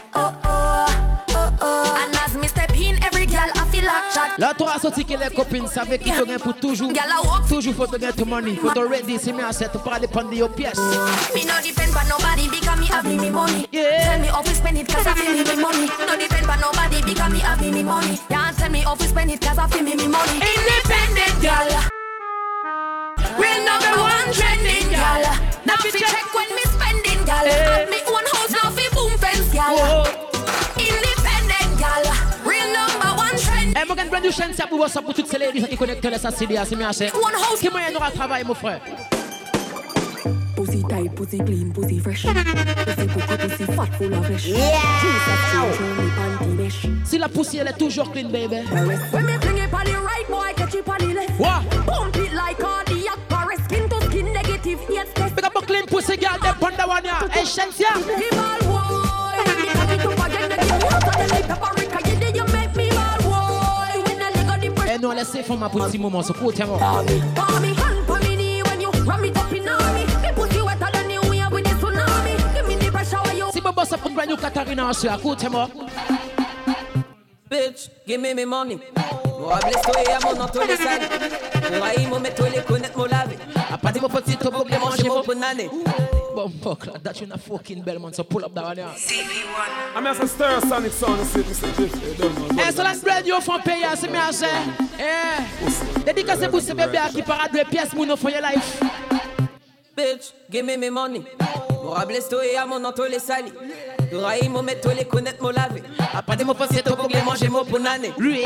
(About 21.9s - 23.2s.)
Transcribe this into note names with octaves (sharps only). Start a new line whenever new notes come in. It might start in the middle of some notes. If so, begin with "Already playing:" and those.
Already playing: A4
G#4
D#4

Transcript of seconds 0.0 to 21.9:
Oh oh oh oh. And as me step in every girl I feel like shot Là, toi, à sortir que les copines savent qui te gagne pour toujours. Girl I walk. Toujours faut te gagner money. Faut te ready, c'est mieux à cette pour dépendre de your pièces. Me no depend on nobody because me have me me money. Yeah. Tell me how to spend it cause I feel me me money. No depend on nobody because me have me me money. Can't tell me how to spend it cause I feel me me money. Independent girl